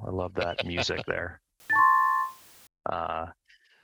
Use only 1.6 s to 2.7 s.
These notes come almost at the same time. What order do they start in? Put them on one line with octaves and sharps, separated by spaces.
A6 A5 C#6 C6